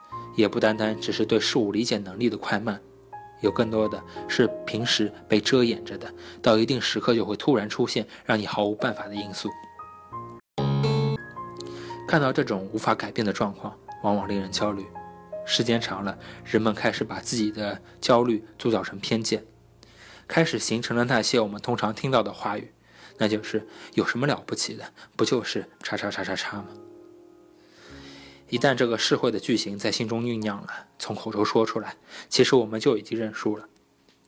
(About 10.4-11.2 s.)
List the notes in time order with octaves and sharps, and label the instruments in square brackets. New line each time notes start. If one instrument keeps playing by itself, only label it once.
[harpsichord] C#2
A3